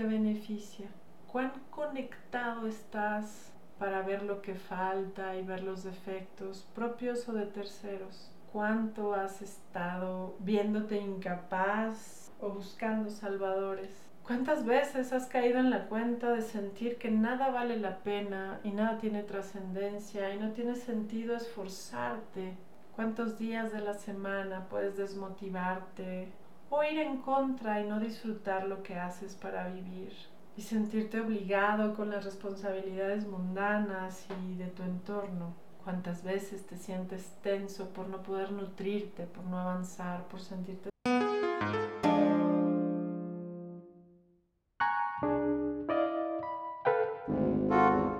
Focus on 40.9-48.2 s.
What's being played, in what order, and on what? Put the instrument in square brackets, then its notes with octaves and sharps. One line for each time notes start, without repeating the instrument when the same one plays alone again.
[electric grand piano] B3
G#4
F4
G#2
A4
[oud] F3 G#3 D4
[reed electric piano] G#5 A#5 C#6 F#6
C2 D4 G#4
E4 D5 D#5 F5
B5
A4 B4 F5 G5
[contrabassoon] G#1 [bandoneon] D2
[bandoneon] F4 F#4 A4
E2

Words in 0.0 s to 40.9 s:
beneficia. Cuán conectado estás para ver lo que falta y ver los defectos propios o de terceros. ¿Cuánto has estado viéndote incapaz o buscando salvadores? ¿Cuántas veces has caído en la cuenta de sentir que nada vale la pena y nada tiene trascendencia y no tiene sentido esforzarte? ¿Cuántos días de la semana puedes desmotivarte o ir en contra y no disfrutar lo que haces para vivir? Y sentirte obligado con las responsabilidades mundanas y de tu entorno. Cuántas veces te sientes tenso por no poder nutrirte, por no avanzar, por sentirte